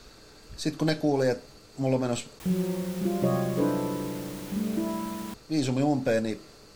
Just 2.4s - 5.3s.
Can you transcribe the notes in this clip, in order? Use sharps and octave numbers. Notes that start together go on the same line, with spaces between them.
F3 F#3
G3 F4
C3 F#3 F4 G4 C#5 D#5
D4 E4 A4 B4 C5
G3 A3
E4